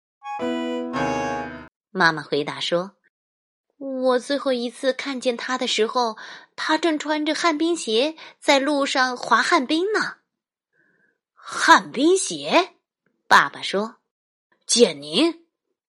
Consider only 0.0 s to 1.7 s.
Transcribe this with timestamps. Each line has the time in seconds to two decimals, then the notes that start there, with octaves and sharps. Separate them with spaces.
0.24 G#5 C#6
0.39 B3 E4 B4
0.93 D#2 C3 A#3 G#4 C#5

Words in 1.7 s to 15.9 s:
妈妈回答说：“我最后一次看见他的时候，他正穿着旱冰鞋在路上滑旱冰呢。”“旱冰鞋？”爸爸说：“简宁，